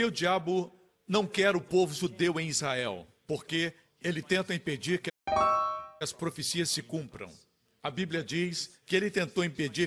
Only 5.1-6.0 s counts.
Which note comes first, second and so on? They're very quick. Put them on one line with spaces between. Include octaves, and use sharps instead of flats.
G5 D#5 C#6 E6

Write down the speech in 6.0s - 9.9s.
as profecias se cumpram. A Bíblia diz que ele tentou impedir